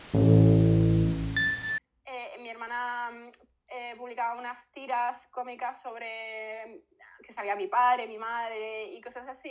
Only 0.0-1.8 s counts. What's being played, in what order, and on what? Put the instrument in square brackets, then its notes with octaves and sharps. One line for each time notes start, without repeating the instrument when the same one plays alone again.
[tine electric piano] A1
A6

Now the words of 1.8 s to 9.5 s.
eh, mi hermana eh, publicaba unas tiras cómicas sobre que salía mi padre, mi madre y cosas así.